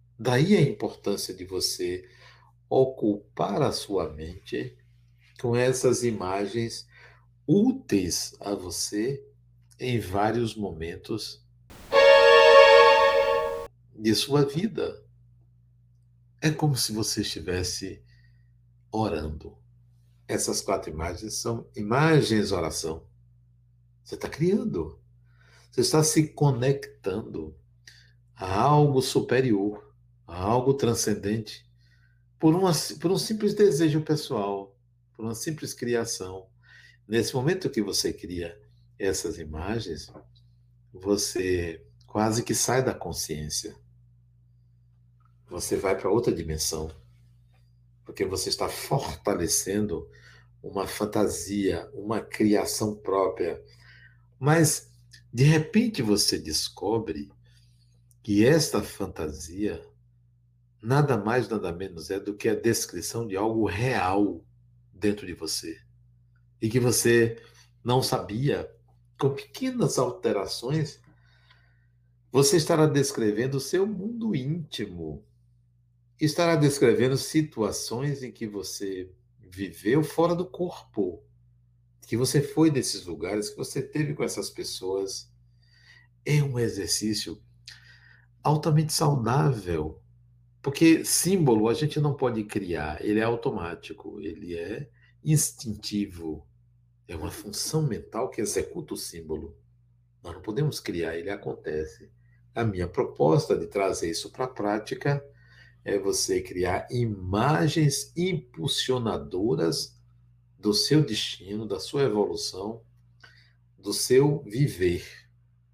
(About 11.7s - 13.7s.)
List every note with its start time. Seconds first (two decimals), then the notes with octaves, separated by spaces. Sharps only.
11.94 A#4 C#5 D#5 A5